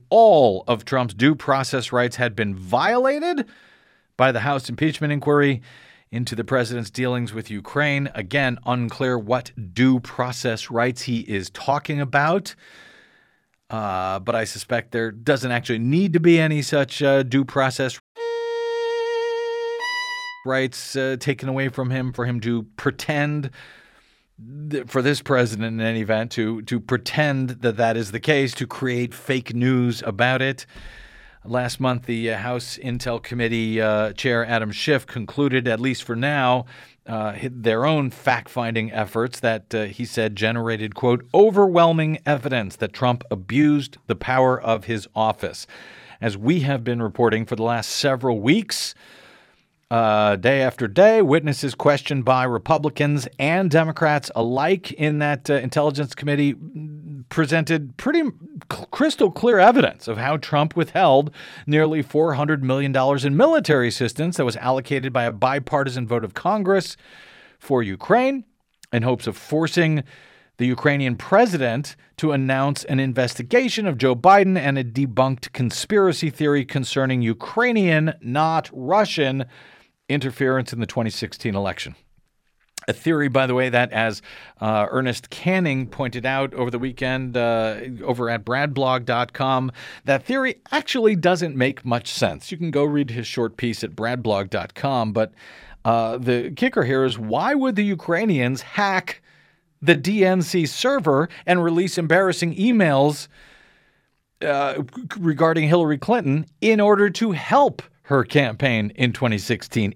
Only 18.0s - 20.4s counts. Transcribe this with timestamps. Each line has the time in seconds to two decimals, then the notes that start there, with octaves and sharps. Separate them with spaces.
18.17 A#4
19.81 B5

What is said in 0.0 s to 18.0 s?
all of Trump's due process rights had been violated by the House impeachment inquiry into the president's dealings with Ukraine. Again, unclear what due process rights he is talking about. Uh, but I suspect there doesn't actually need to be any such uh, due process